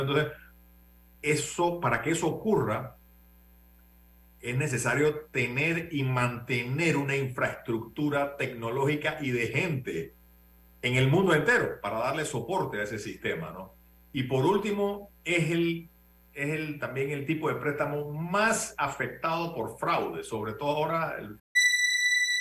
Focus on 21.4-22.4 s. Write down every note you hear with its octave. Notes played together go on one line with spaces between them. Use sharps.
B6